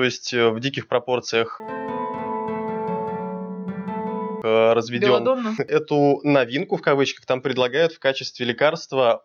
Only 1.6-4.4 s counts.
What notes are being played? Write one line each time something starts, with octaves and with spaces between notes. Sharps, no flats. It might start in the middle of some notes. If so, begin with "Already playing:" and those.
Already playing: A3
C4
B3
A3 B3
A3
G3
F#3
G3
G3
A3
B3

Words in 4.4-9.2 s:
э, разведен. Белодонно? Эту новинку, в кавычках, там предлагают в качестве лекарства